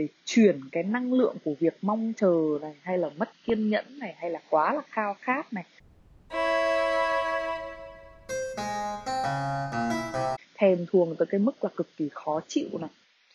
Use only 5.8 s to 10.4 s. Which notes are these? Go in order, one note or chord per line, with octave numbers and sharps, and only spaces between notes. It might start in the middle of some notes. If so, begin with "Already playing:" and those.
E4 C#5
C5
G#3
C4
C#3
A#2
E4
C3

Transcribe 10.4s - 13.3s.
thèm thuồng tới cái mức là cực kỳ khó chịu này